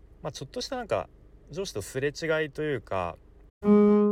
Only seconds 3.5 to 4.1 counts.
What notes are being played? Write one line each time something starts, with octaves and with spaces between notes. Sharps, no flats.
G#3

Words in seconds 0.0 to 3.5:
まあ、ちょっとしたなんか上司とすれ違いというか、